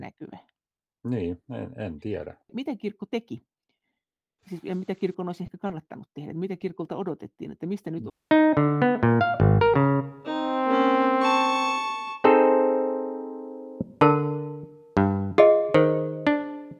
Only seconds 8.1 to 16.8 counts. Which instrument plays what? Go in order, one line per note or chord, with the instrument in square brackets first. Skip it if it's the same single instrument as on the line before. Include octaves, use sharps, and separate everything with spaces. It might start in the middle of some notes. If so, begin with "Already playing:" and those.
[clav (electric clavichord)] D#4
D3
B3
A#2
F5
G#1
A#4
C#3
[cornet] C4 [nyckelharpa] D#4
[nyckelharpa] A#3 C#4
A5 C#6
[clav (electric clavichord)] C4 D#4 G#4 A4 C5
[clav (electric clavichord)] D3 [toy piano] A#4 A5
[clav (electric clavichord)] G2
[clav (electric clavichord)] F4 [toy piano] G#4 D#5
[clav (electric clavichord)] D#3 [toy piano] C5
[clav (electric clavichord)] D4